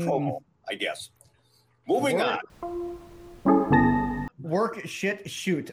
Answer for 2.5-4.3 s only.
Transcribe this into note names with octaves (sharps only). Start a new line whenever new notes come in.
F4
G3 C#4 E4 G#4 A4
G1 D3 B3 G#4 A5 A#6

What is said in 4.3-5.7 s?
Work shit shoot.